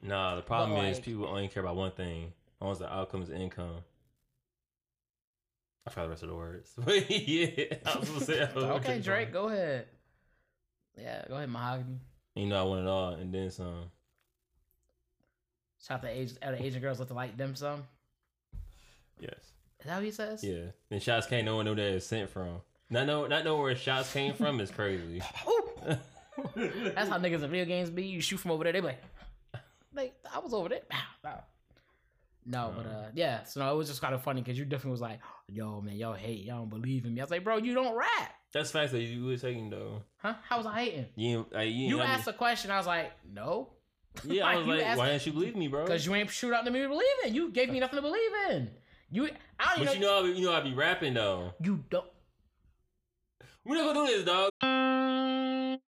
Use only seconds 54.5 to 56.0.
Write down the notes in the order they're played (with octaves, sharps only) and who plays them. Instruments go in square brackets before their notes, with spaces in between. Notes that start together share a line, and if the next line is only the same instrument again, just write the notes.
[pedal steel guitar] C4